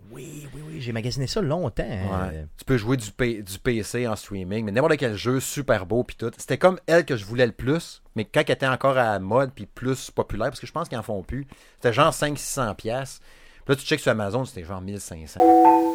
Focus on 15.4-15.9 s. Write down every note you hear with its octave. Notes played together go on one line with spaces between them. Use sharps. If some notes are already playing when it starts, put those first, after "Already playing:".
Already playing: E4 B4 F#5
A5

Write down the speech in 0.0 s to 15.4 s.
Oui, oui, oui. J'ai magasiné ça longtemps. Ouais. euh, Tu peux jouer du, P- du PC en streaming, mais n'importe quel jeu, super beau puis tout. C'était comme elle que je voulais le plus, mais quand elle était encore à la mode puis plus populaire, parce que je pense qu'ils en font plus, c'était genre 500-600 pièces. Puis là, tu checkes sur Amazon, c'était genre 1500.